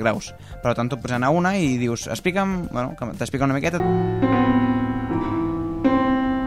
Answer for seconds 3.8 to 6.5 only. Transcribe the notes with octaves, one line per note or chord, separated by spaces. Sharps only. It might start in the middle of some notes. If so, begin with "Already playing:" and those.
Already playing: A2 F3 F#4
C4
B3
G#2 E3
C4